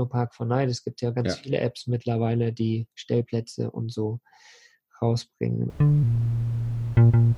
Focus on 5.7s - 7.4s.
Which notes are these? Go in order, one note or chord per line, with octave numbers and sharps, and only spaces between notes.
D3
A#2
A#2
A#2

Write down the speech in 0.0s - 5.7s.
nur Park for Night, es gibt ja ganz ja. viele Apps mittlerweile, die Stellplätze und so rausbringen.